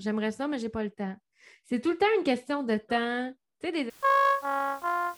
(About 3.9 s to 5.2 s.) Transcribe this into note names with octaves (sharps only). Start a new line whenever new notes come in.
C#5
C#4
F4